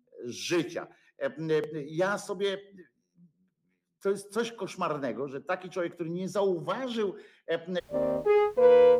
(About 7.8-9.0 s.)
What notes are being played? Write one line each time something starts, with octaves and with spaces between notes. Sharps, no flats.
D#2 D#3 C4 D5
G#4
D#2 A#3 B4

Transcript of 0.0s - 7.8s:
życia. Ja sobie to jest coś koszmarnego, że taki człowiek, który nie zauważył,